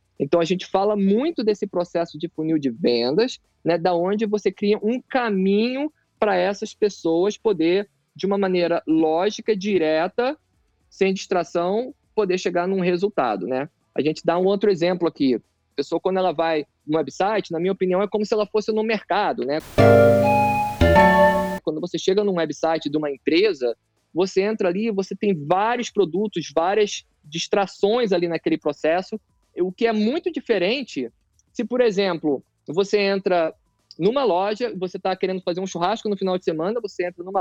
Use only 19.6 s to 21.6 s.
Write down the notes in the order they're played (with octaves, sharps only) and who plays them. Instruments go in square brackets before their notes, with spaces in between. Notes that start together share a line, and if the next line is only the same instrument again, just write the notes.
[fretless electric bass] G#2 C3 [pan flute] A#4 [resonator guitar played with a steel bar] D5 E5 F5
[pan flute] G#5
[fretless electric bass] E2 [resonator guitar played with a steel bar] F4 [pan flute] D5
[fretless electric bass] F#3 [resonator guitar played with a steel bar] A3 C#5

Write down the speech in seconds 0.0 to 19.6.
Então a gente fala muito desse processo de funil de vendas, né, da onde você cria um caminho para essas pessoas poder de uma maneira lógica, direta, sem distração, poder chegar num resultado, né? A gente dá um outro exemplo aqui. A pessoa quando ela vai um website, na minha opinião, é como se ela fosse no mercado, né?